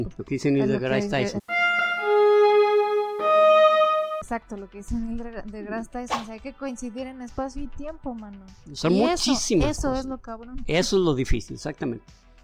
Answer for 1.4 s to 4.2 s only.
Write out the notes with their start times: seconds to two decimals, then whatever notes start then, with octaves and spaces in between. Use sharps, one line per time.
1.51 F5
2.00 G#4 G#5
3.21 D#5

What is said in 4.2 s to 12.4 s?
Exacto, lo que dice Neil de- deGrasse Tyson, o sea, hay que coincidir en espacio y tiempo, mano. Son Y muchísimas Eso, eso cosas. es lo cabrón. Eso es lo difícil, exactamente.